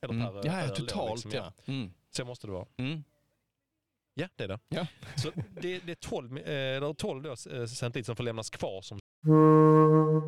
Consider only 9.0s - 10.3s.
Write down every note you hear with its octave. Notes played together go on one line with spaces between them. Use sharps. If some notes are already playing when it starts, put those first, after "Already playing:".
D#3